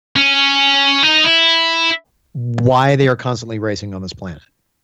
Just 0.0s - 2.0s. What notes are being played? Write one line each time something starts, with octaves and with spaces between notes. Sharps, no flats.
C#4
D#4
E4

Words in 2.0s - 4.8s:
why they are constantly racing on this planet